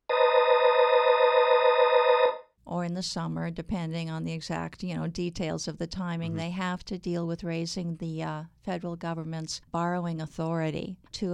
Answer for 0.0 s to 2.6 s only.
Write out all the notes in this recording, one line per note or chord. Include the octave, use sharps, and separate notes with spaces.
B4 C5 D#5 A5 A#5 D#6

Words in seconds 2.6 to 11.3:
or in the summer, depending on the exact you know details of the timing. Mm-hmm. They have to deal with raising the uh, federal government's borrowing authority to